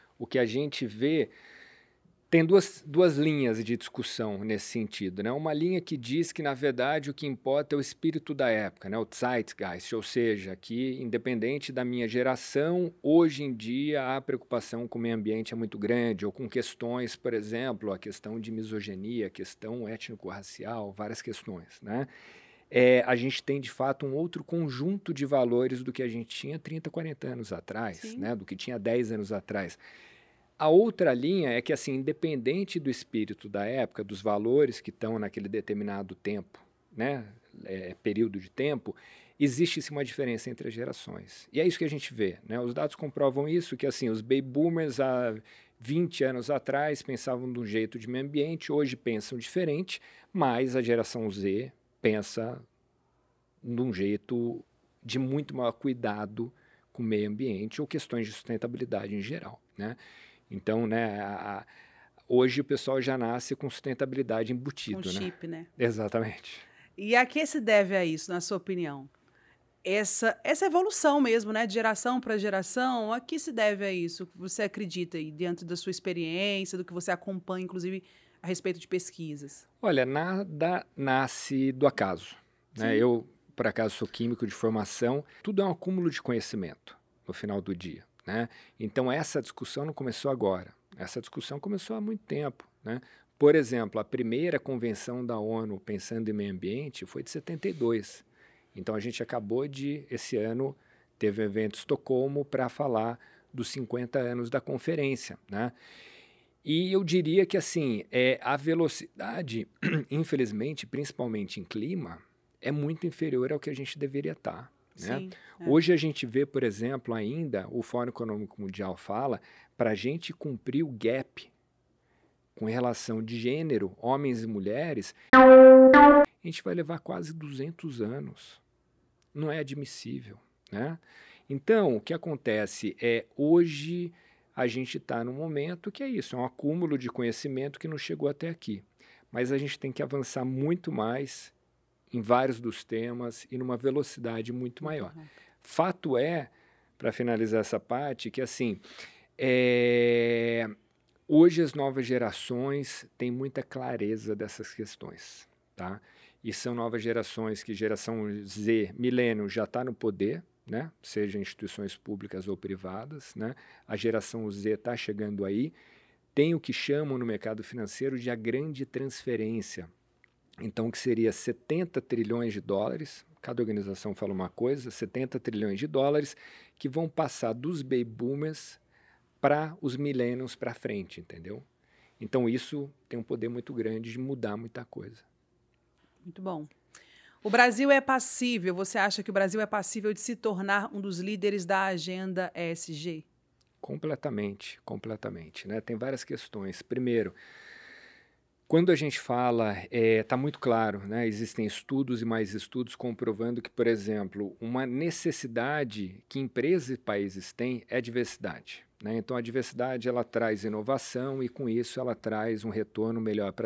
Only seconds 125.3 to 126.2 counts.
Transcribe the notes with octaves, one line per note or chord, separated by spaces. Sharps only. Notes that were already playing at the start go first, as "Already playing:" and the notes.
C4
D4